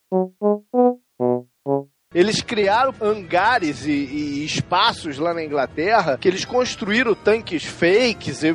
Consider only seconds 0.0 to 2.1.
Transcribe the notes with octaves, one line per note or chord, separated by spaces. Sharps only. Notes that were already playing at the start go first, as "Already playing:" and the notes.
F#3
G#3
B3
B2
C#3